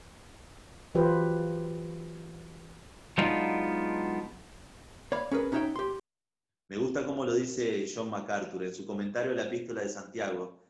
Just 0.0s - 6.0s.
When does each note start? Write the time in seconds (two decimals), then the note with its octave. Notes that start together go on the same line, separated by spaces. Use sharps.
0.95 E3 F#3 F4 G4 B4 C5
3.18 F#3 G#3 B3 D4 D#4 F4
5.12 C#5 D5 F5 B5
5.31 C#4 G#4 A#4 B4
5.52 C#4 D#4 F#4 C#5 E5 G5
5.76 G4 C6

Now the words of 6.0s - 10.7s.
Me gusta cómo lo dice John MacArthur en su comentario de la epístola de Santiago.